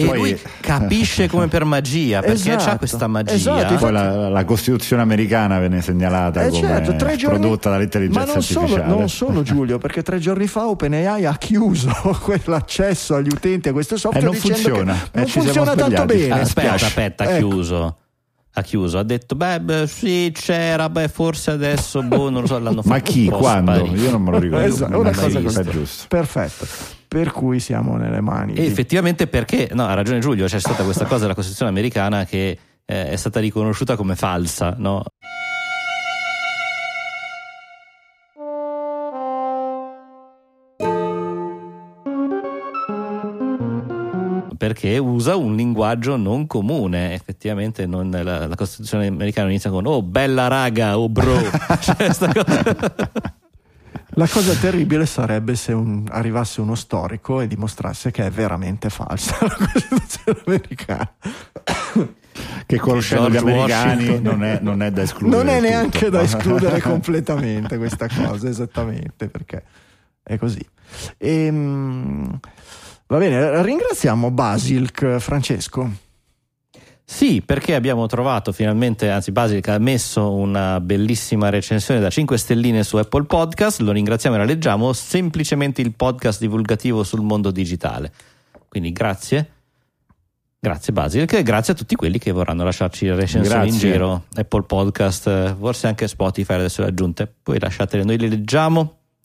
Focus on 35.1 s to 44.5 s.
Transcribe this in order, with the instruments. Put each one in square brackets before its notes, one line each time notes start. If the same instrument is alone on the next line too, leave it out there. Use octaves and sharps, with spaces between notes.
[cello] F5 F#5
[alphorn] D4
C4
[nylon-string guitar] F3 A4 D#5
[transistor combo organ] C#4
G4
C#5
E6
G#3
C4
A#2
F4
F#3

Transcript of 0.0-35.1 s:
e lui capisce come per magia perché esatto, ha questa magia. Esatto, Poi la, la, Costituzione americana venne segnalata eh come certo, tre giorni... prodotta dall'intelligenza Ma non artificiale. Solo, non solo Giulio, perché tre giorni fa OpenAI ha chiuso quell'accesso agli utenti a questo software e non funziona non eh, funziona tanto bene. Aspetta, aspetta, ha ecco. chiuso. Ha chiuso, ha detto, beh, beh, sì, c'era, beh, forse adesso, boh, non lo so, l'hanno fatto. Ma chi, quando? Sparito. Io non me lo ricordo. esatto, una cosa così. giusto. Perfetto. Per cui siamo nelle mani. E di... effettivamente perché, no, ha ragione Giulio, c'è stata questa cosa della Costituzione americana che eh, è stata riconosciuta come falsa, no?